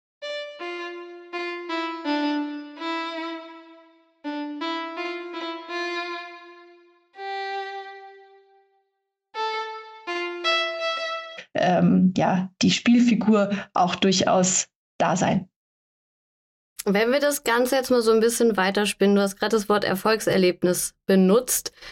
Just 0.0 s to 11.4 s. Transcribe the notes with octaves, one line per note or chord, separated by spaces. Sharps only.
D5
F4
F4
E4
D4
E4
D4
E4
F4
E4
F4
G4
A4
F4
E5
E5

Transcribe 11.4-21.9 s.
ähm, ja, die Spielfigur auch durchaus da sein. Wenn wir das Ganze jetzt mal so ein bisschen weiterspinnen, du hast gerade das Wort Erfolgserlebnis benutzt,